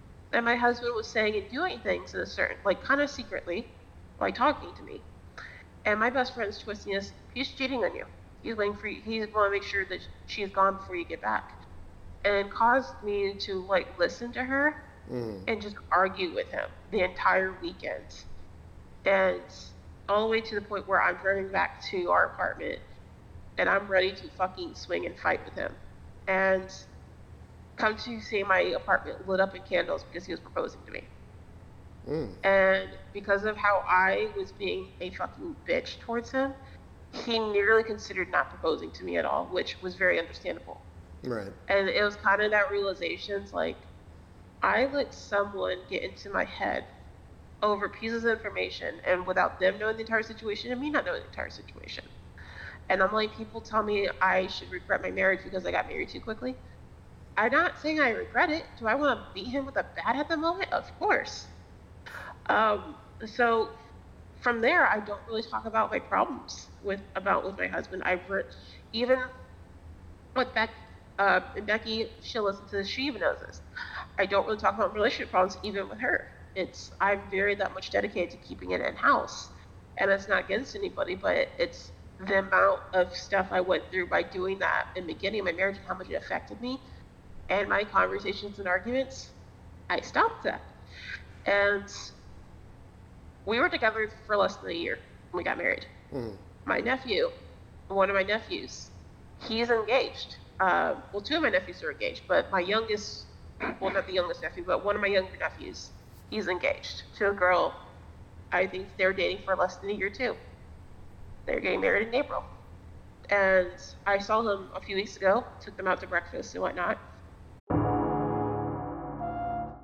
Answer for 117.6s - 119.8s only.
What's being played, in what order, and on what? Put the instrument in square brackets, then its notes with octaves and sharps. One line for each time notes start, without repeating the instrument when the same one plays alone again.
[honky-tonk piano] A1 D2 [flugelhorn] G#4
[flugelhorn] F5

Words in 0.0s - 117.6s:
and my husband was saying and doing things in a certain, like kind of secretly, like talking to me, and my best friend's twisting us. He's cheating on you he's waiting for you. He's going to make sure that she's gone before you get back. And caused me to like listen to her mm. and just argue with him the entire weekend. And all the way to the point where I'm driving back to our apartment and I'm ready to fucking swing and fight with him. And come to see my apartment lit up in candles because he was proposing to me. Mm. And because of how I was being a fucking bitch towards him, he nearly considered not proposing to me at all, which was very understandable. Right. And it was kind of that realization, like, I let someone get into my head over pieces of information, and without them knowing the entire situation and me not knowing the entire situation. And I'm like, people tell me I should regret my marriage because I got married too quickly. I'm not saying I regret it. Do I want to beat him with a bat at the moment? Of course. Um, so from there, I don't really talk about my problems with about with my husband. I've re- even with Beck, uh, Becky, she listens to this. She even knows this. I don't really talk about relationship problems even with her. It's I'm very that much dedicated to keeping it in house, and it's not against anybody, but it's the amount of stuff I went through by doing that in the beginning of my marriage and how much it affected me and my conversations and arguments, I stopped that. And we were together for less than a year when we got married. Mm. My nephew, one of my nephews, he's engaged. Uh, well, two of my nephews are engaged, but my youngest, well, not the youngest nephew, but one of my younger nephews, he's engaged to a girl. I think they're dating for less than a year too. They're getting married in April. And I saw him a few weeks ago, took them out to breakfast and whatnot.